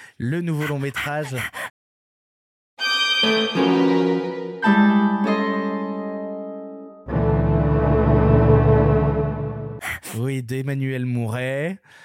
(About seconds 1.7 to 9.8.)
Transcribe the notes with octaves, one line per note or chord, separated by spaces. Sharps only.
D6 D#6 G6
A3 B4 C#5
F3 C#4 F#4 A#4 B4
G3 G#3 E4 A5 B5 G6
C#4 A4 D#5 C6
C#2 A#2 D3 E3 A3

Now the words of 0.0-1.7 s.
Le nouveau long métrage,